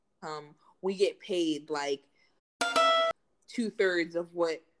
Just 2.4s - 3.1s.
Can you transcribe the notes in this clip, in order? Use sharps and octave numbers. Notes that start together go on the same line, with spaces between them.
F5
E5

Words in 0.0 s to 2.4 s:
income, we get paid like